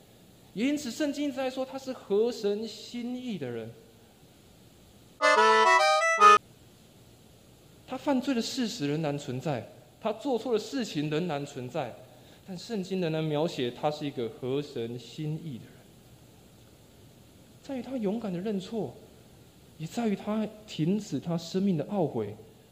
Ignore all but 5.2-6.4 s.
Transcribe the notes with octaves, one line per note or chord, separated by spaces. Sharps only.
D4 C5 D#5
A3 A4 B4
F#4 E5 B5
D#5 G5
E5
G#3 A4 D#6